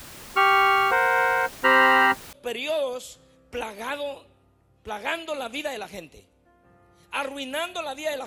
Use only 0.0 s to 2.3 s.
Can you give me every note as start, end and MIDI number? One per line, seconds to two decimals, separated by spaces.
0.36 0.90 67
0.36 0.90 85
0.36 0.90 89
0.91 1.45 70
0.91 1.45 72
0.91 1.45 78
1.64 2.11 60
1.64 2.11 67
1.64 2.11 72
1.64 2.11 82
1.64 2.11 83
1.64 2.11 89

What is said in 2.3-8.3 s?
periodos plagando la vida de la gente, arruinando la vida de la